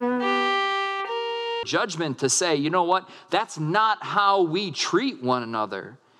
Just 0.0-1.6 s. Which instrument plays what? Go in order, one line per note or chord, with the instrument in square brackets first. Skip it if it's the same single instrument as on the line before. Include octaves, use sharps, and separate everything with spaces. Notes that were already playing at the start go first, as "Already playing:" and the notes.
Already playing: [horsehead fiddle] B3
[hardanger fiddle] G4
A#4